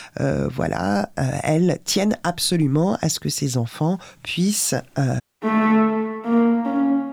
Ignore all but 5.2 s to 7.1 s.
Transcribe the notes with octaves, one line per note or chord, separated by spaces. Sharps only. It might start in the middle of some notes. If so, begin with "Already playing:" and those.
A3
A#3
C#4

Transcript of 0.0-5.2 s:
euh, voilà, euh, elles tiennent absolument à ce que ses enfants puissent